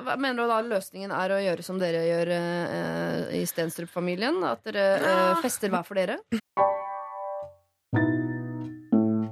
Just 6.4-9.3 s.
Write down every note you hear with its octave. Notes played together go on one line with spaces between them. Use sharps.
D5 G5 A5 B5 C#6
B2 B3 D#4 E4 A6
A2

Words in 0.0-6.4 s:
Hva- Mener du da løsningen er å gjøre som dere gjør eh, i Stenstrup-familien? At dere eh, fester hver for dere?